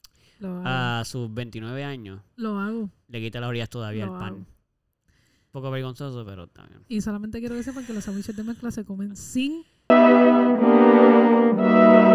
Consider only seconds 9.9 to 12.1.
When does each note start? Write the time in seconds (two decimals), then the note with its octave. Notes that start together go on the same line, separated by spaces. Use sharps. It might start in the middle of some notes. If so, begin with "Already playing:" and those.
Already playing: B3 D#4 G4 B4 E5
10.59 A#3 B3 D4 G4 A#4
11.58 G3 A#3 D#4 F#4 B4 E5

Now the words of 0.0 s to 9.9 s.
a sus 29 años, Lo hago. le quita las orillas todavía al pan. hago. Un poco vergonzoso, pero bien. Y solamente quiero que sepan que los sándwiches de mezcla se comen sin